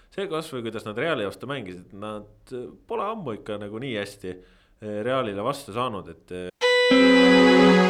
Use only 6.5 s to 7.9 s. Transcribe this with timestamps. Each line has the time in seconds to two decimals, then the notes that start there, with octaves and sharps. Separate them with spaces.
6.61 B4
6.91 F#3 C4 G#4